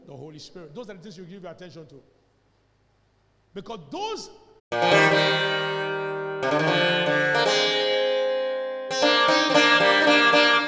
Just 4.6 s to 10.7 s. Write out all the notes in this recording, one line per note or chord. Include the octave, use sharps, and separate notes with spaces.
A#2
F3
D#3 G3
D#3 G3
C3
D3
D#3
D3 F3
D3
A#3
G#3 C4
C4
A#3 D4
C4 D#4
C4
A#3 D4
G3 A#3
D#4
A#3 D4
A#3 D4